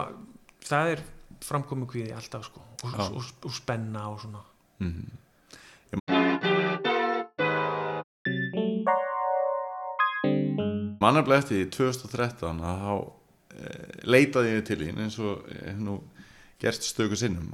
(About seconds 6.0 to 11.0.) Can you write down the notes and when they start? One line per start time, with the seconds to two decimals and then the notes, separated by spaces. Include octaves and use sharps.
6.08 F2 G#3 F4
6.41 D#2 F3 G4
6.84 A#3 F4 A4
7.39 D#2 G#2 B4
8.25 C3 F#3 A6
8.53 F#3 G3 A3
8.87 C#5 D5 F#5 A#5 C6
9.99 C6 D#6 G#6
10.24 D3 G3 C4
10.58 G2 G#3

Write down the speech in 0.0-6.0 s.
að það er framkomu kvíði alltaf sko, og, Já. og, og spenna og svona Mhm. Ég